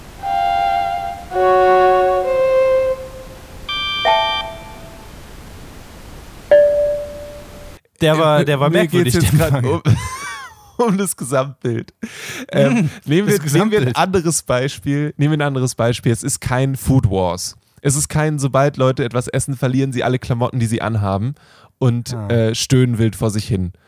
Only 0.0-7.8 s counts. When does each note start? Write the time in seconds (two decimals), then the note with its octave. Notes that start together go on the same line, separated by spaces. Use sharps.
0.22 F5 G5
1.33 F#4 C#5
2.24 C5
3.69 D6 G6
4.05 E5 G5 A5
6.51 D5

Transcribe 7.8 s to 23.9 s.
der war, der war Mir merkwürdig. geht's jetzt gerade um, um das Gesamtbild. Ähm, nehmen, wir, das nehmen wir ein Gesamtbild. anderes Beispiel. Nehmen wir ein anderes Beispiel. Es ist kein Food Wars. Es ist kein, sobald Leute etwas essen, verlieren sie alle Klamotten, die sie anhaben und Ah. äh, stöhnen wild vor sich hin.